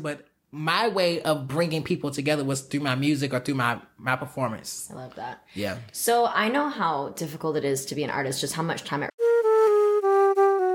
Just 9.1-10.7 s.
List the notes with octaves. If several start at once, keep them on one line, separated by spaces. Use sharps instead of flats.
A#4
A4
G#4
G4
G4
F#4